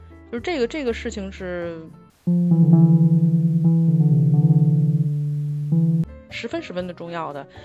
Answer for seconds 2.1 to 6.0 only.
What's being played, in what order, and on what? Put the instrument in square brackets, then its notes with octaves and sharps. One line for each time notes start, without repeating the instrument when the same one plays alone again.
[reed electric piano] F3
E3
D3
E3
E3
D3
D3
C3
D3
E3
D3
E3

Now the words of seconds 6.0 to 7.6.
十分十分的重要的，